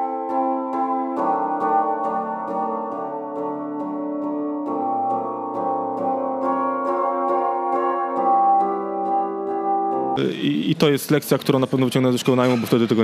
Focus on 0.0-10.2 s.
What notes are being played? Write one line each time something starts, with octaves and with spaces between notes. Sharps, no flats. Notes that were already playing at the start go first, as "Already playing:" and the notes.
Already playing: C4 E4 A4
C4 E4 A4
C4 E4 A4
D#3 F#3 A3 D4
D#3 F#3 A3 D4
D#3 F#3 A3 D4
D#3 F#3 A3 D4
D3 F#3 A3
D3 F#3 A3
D3 F#3 A3
D3 F#3 A3
A#2 F#3 A3 C4
A#2 F#3 A3 C4
A#2 F#3 A3 C4
A#2 F#3 A3 C4
C4 F4 A#4 C#5
C4 F4 A#4 C#5
C4 F4 A#4 C#5
C4 F4 A#4 C#5
G3 B3 E4 G4
G3 B3 E4 G4
G3 B3 E4 G4
G3 B3 E4 G4
C3 F3 A#3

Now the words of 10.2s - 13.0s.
i, i, to jest lekcja, którą na pewno wyciągnę ze szkoły najmu, bo wtedy tego